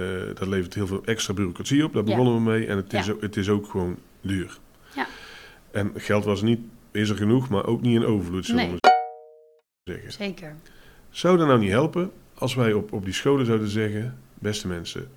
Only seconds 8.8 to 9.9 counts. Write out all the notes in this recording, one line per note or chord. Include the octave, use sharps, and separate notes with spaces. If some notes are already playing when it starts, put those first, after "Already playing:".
A#4 D#5 F#5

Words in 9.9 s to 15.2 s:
maar zeggen. zeker. Zou dat nou niet helpen als wij op, op die scholen zouden zeggen, beste mensen,